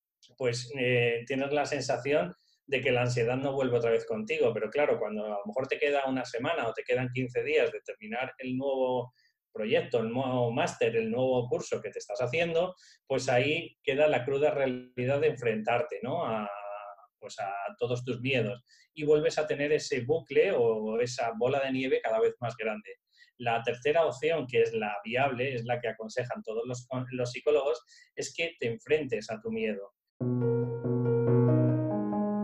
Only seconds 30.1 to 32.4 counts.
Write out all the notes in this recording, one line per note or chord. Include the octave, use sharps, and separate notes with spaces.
B2
A#4
A#4
B2
A#4
B2
D#4
D#4
G#3
G#3